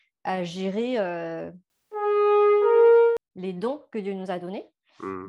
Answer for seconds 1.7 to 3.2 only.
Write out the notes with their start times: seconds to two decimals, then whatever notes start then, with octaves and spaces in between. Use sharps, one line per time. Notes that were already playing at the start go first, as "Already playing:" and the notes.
1.94 G#4
2.63 A#4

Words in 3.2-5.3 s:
les dons que Dieu nous a donnés. Mm.